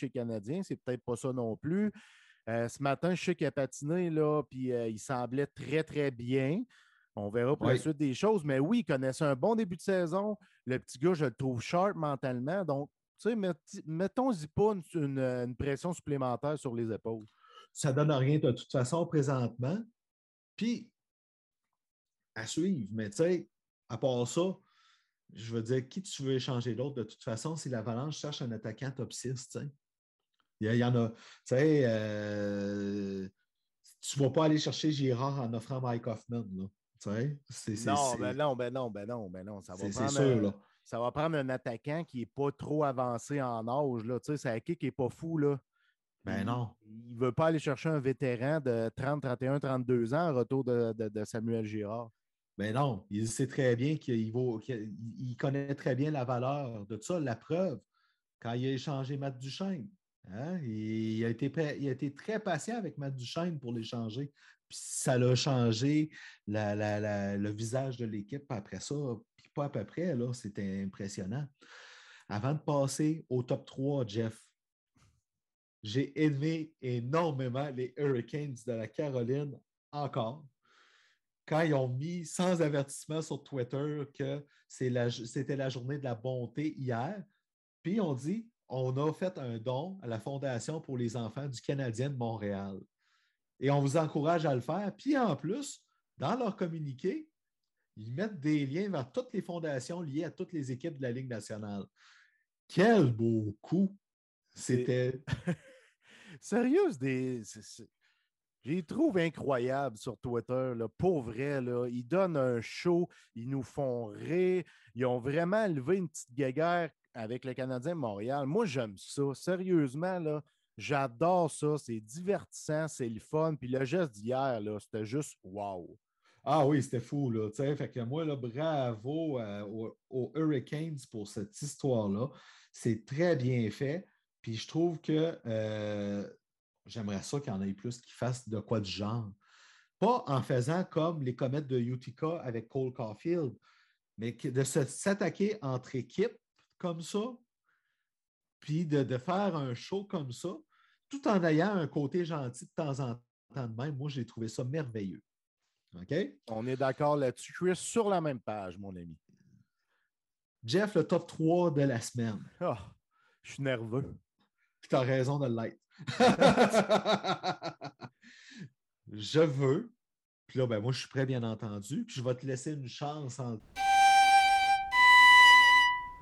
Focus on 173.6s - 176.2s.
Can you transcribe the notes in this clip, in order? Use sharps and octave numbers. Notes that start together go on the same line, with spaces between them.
G5
B5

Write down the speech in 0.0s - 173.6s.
chez les Canadiens. C'est peut-être pas ça non plus. Euh, ce matin, je sais qu'il a patiné, là, puis euh, il semblait très, très bien. On verra pour la suite des choses. Mais oui, il connaissait un bon début de saison. Le petit gars, je le trouve sharp mentalement. Donc, tu sais, mettons-y pas une, pression supplémentaire sur les épaules. Ça ne donne rien de toute façon présentement. Puis, à suivre. Mais tu sais, à part ça, je veux dire, qui tu veux échanger d'autre de toute façon si l'Avalanche cherche un attaquant top 6, tu sais? Il y, en a, tu sais, euh, tu ne vas pas aller chercher Girard en offrant Mike Hoffman. Là, non, ben non, ben non, ben non, ben non. Ça va, prendre, sûr, ça va prendre un attaquant qui n'est pas trop avancé en âge. Là. Tu sais, c'est qui n'est pas fou. Là. Ben non. Il ne veut pas aller chercher un vétéran de 30, 31, 32 ans en retour de, Samuel Girard. Ben non, il sait très bien qu'il il connaît très bien la valeur de ça. La preuve, quand il a échangé Matt Duchesne, Hein? Il, a été, il, a été, très patient avec Matt Duchesne pour l'échanger. Puis ça l'a changé le visage de l'équipe après ça. Puis pas à peu près, là, c'était impressionnant. Avant de passer au top 3, Jeff, j'ai aimé énormément les Hurricanes de la Caroline encore. Quand ils ont mis sans avertissement sur Twitter que c'était la, la journée de la bonté hier, puis on dit on a fait un don à la Fondation pour les enfants du Canadien de Montréal. Et on vous encourage à le faire. Puis en plus, dans leur communiqué, ils mettent des liens vers toutes les fondations liées à toutes les équipes de la Ligue nationale. Quel beau coup! C'était. Sérieux, des. Je trouve incroyables sur Twitter. Là. Pour vrai, là. ils donnent un show, ils nous font rire. Ils ont vraiment levé une petite guéguerre avec le Canadien de Montréal. Moi, j'aime ça. Sérieusement, là, j'adore ça. C'est divertissant, c'est le fun. Puis le geste d'hier, c'était juste wow. Ah oui, c'était fou, là. Fait que moi, bravo euh, aux, Hurricanes pour cette histoire-là. C'est très bien fait. Puis je trouve que euh, j'aimerais ça qu'il y en ait plus qui fassent de quoi du genre. Pas en faisant comme les comètes de Utica avec Cole Caulfield, mais de s'attaquer entre équipes comme ça, puis de, de, faire un show comme ça, tout en ayant un côté gentil de temps en temps de même. Moi, j'ai trouvé ça merveilleux. OK? On est d'accord là-dessus. Je suis sur la même page, mon ami. Jeff, le top 3 de la semaine. Oh, je suis nerveux. Tu as raison de l'être. je veux, puis là, ben, moi, je suis prêt, bien entendu, puis je vais te laisser une chance en